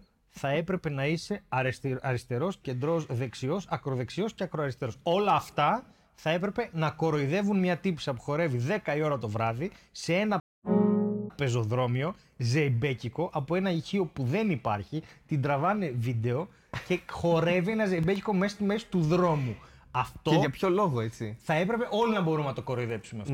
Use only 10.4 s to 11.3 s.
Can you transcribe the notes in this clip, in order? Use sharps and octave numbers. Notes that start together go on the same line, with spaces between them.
A#2 F#3 G#3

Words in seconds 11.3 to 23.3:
πεζοδρόμιο ζεϊμπέκικο από ένα ηχείο που δεν υπάρχει, την τραβάνε βίντεο και χορεύει ένα ζεϊμπέκικο μέσα στη μέση του δρόμου. Αυτό Και για ποιο λόγο, έτσι; θα έπρεπε όλοι να μπορούμε να το κοροϊδέψουμε αυτό.